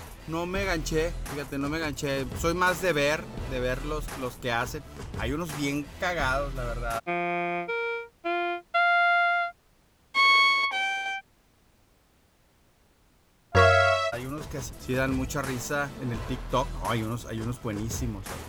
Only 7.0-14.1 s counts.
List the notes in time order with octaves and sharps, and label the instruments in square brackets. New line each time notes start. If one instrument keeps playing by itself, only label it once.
[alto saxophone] F3
A#4
F4
F5
[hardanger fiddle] C#6
G5
[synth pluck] F#2 A#4 C#6 [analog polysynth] C#5 [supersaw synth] E5 [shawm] F5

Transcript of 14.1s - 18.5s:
Hay unos que sí dan mucha risa en el TikTok. hay, unos, hay unos buenísimos.